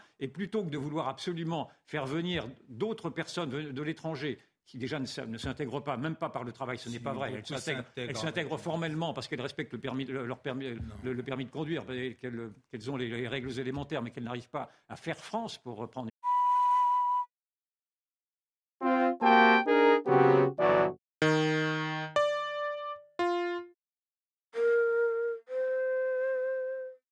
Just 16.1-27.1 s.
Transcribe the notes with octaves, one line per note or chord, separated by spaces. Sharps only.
B5
C4 F4
A#3 C4 F#4 G4 G5 A5
D4 D#4 G#4 A#4
C#3 F#3 B3 C4 F#4 G4
G1 B2 E3 F#3 F#4 D5
D#3
D5
F4
A#4
C5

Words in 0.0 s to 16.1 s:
Et plutôt que de vouloir absolument faire venir d'autres personnes de l'étranger qui déjà ne s'intègrent pas, même pas par le travail, ce n'est pas vrai. Elles s'intègrent, elles formellement parce qu'elles respectent le permis, le- leur permis, le, le permis de conduire, qu'elles, qu'elles ont les, les règles élémentaires, mais qu'elles n'arrivent pas à faire France, pour reprendre